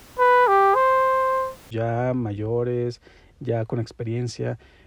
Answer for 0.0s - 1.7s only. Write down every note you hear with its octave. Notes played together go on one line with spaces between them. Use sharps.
B4
G4
C5